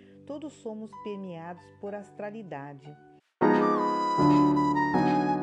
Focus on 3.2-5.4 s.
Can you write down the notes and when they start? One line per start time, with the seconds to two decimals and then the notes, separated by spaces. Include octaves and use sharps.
3.41 F3 G#3 B3 D#4 G#4 A#5
3.60 D6
3.80 B5
4.17 D2 D3 F#3 D4 F4
4.56 B5
4.75 A#5
4.94 D3 F#3 B3 D#4 G#5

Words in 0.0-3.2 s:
Todos somos permeados por astralidade,